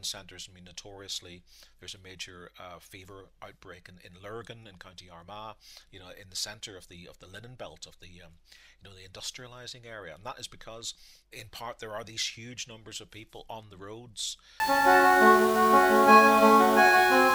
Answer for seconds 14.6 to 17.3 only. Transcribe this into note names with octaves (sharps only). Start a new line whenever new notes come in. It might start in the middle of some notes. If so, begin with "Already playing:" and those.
Already playing: A5
C#4
F#4
F#4
A3
A3
F#4
C#4
A3
A3 G#5
C#4
A3
F#4
F#4 G#5
F#4
C4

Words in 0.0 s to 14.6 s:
centres. I mean, notoriously, there's a major uh, fever outbreak in, in Lurgan in County Armagh, you know, in the centre of the of the linen belt of the um, you know the industrialising area, and that is because, in part, there are these huge numbers of people on the roads,